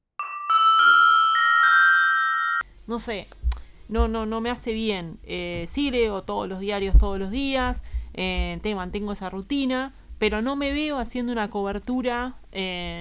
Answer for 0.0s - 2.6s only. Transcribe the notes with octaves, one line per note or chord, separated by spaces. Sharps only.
D6
E6
F6
A#6
G6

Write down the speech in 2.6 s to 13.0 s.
no sé, no, no, no me hace bien. Eh, sí leo todos los diarios todos los días, eh, te mantengo esa rutina, pero no me veo haciendo una cobertura